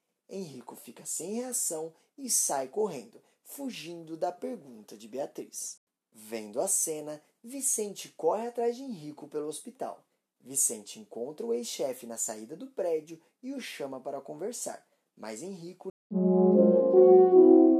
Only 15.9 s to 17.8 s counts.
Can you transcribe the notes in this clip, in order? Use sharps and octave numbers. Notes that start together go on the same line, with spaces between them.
F#3 G#3
A#3 C#4 F4 C5
F#4
C4 E4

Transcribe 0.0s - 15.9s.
Henrico fica sem reação e sai correndo, fugindo da pergunta de Beatriz. Vendo a cena, Vicente corre atrás de Henrico pelo hospital. Vicente encontra o ex-chefe na saída do prédio e o chama para conversar, mas Henrico